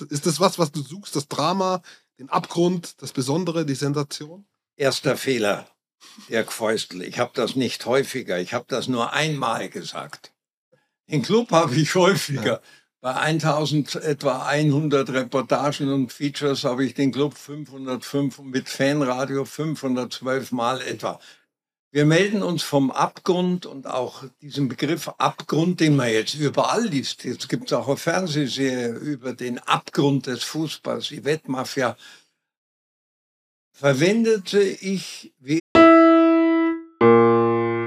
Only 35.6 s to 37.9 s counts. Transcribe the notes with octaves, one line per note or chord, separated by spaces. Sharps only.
E4
A#2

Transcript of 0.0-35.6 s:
Ist das was, was du suchst, das Drama, den Abgrund, das Besondere, die Sensation? Erster Fehler, Dirk Feustl. Ich habe das nicht häufiger, ich habe das nur einmal gesagt. Den Club habe ich häufiger. Bei 1000 etwa 100 Reportagen und Features habe ich den Club 505 und mit Fanradio 512 Mal etwa. Wir melden uns vom Abgrund und auch diesen Begriff Abgrund, den man jetzt überall liest. Jetzt gibt es auch eine Fernsehserie über den Abgrund des Fußballs, die Wettmafia. Verwendete ich wie